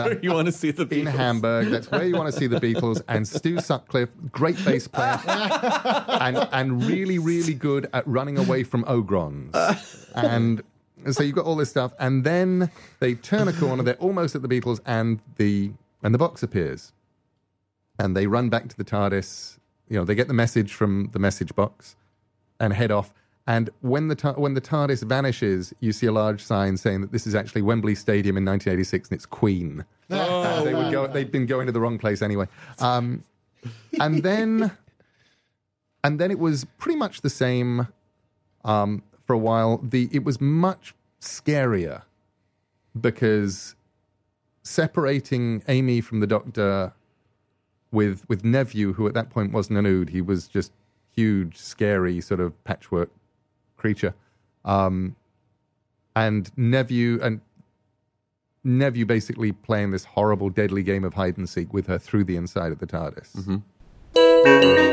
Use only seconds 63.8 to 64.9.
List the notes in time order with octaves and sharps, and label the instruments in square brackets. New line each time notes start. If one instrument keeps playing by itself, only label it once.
[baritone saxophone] E4 [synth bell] B4
[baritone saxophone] C#3 [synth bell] G6 A#6 E7
[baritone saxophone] F#2 [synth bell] B4 F7
[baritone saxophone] D#4 [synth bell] A#6